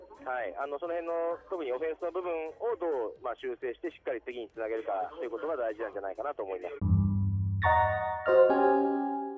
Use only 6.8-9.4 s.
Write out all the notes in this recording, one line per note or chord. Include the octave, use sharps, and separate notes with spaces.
E2 G2
D#5 F#5 A#5 C#6 A6 A#6
F#4 C5 D#5 F6
C#4 G4 G#5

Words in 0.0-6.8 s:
はい。あのその辺の特にオフェンスの部分をどうまあ修正してしっかり次につなげるかということが大事なんじゃないかなと思います。